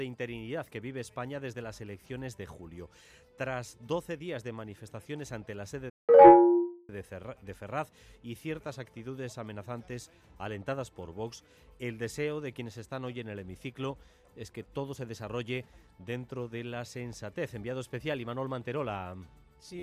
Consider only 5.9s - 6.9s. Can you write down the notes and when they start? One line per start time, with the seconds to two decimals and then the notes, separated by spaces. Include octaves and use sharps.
6.09 A#4
6.14 C#5
6.19 G#5
6.24 F4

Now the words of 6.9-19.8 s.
de, Ferraz y ciertas actitudes amenazantes alentadas por Vox, el deseo de quienes están hoy en el hemiciclo es que todo se desarrolle dentro de la sensatez. Enviado especial Imanol Manterola. Sí,